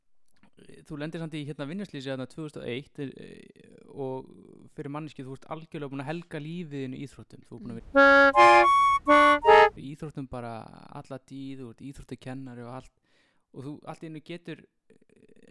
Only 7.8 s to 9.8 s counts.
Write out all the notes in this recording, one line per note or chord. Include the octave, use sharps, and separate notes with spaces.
C#4
F4 D5 G#5 C6
C#6
D4 C#6
G#4 A4 D#5 A#5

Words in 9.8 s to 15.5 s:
vera í íþróttum bara alla tíð þú ert íþróttakennari og allt og þú allt í einu getur eh,